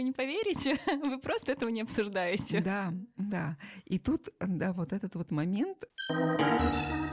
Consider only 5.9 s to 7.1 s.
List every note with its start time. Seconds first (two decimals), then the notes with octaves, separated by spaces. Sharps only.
5.98 G6
6.10 E3 C4 D#4
6.39 D3 A#3 E4 G#4 A#4
6.59 D#2 B3 E6
6.73 A5
6.90 D#4